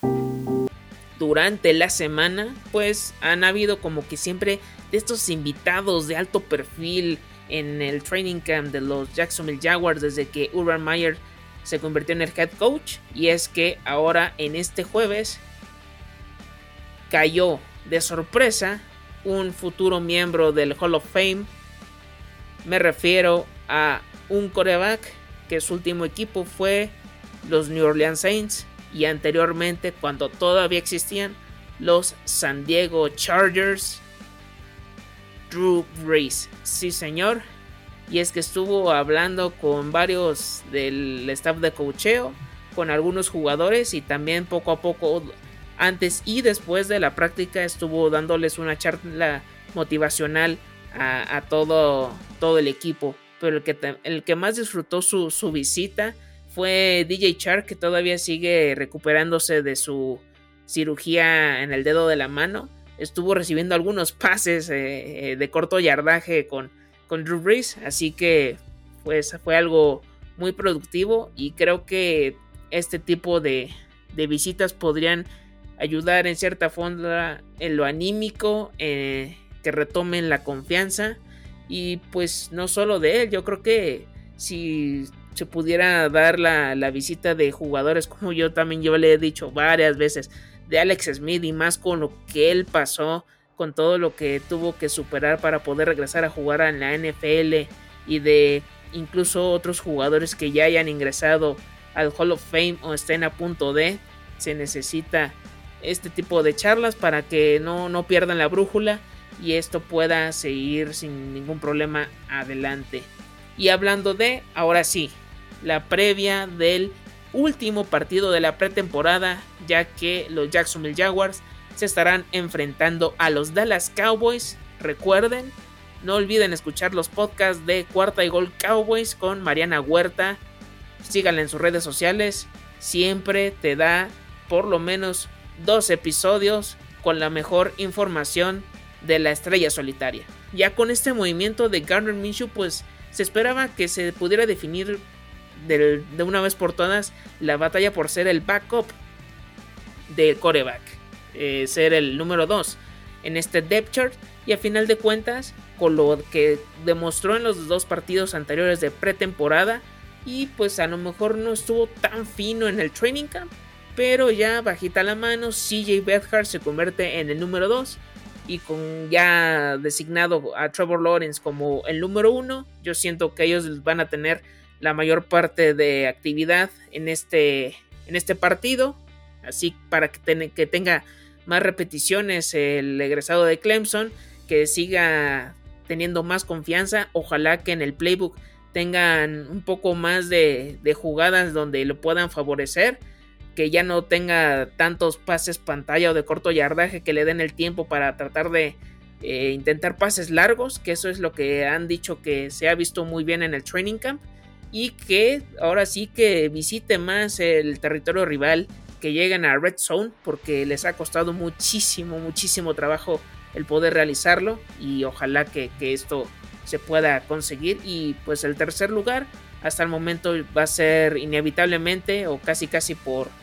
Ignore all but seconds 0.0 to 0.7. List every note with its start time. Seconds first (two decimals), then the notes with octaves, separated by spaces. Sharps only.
0.03 C2 C3 G3 A#3 G4
0.47 C3 G3 A#3 G4